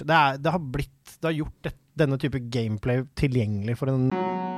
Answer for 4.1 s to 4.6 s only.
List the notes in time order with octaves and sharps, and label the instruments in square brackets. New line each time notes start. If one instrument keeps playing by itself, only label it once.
[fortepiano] F#3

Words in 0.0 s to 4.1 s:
Det, er, det har blitt Det har gjort det, denne type gameplay tilgjengelig for en